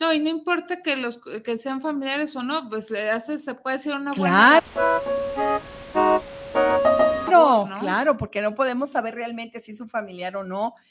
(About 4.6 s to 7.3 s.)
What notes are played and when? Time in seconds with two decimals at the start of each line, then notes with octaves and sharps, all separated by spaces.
4.76 E4 B4 C#5 E5
5.06 C#5
5.36 C#4 G#4 D#5
5.95 G#3 D#4 F#4
6.55 D#4 A#4 C#5 D#5 F#5
6.69 C#5
6.85 D#5
6.99 D#5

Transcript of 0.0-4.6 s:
No, y no importa que los que sean familiares o no, pues le hace, se puede hacer una buena.